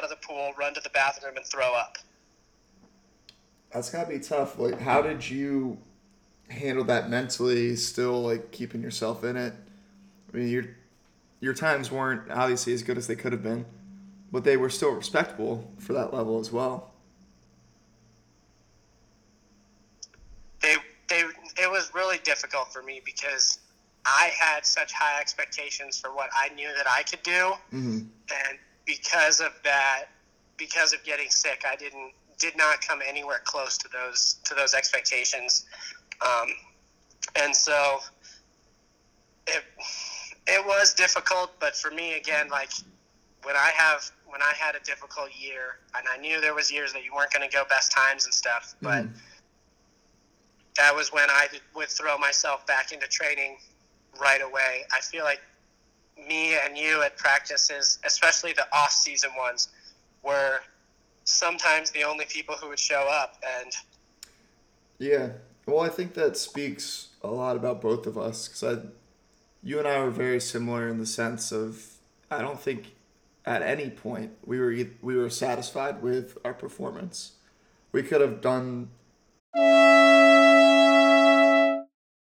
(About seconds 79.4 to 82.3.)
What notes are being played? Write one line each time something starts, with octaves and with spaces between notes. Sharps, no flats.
C#4 E5